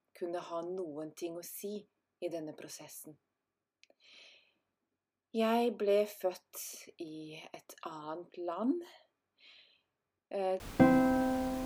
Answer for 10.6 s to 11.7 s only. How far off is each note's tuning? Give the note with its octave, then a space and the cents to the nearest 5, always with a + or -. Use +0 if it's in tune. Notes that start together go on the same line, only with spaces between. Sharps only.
C4 -15 E4 -5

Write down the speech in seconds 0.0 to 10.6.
kunne ha noen ting å si i denne prosessen. Jeg ble født i et annet land, eh,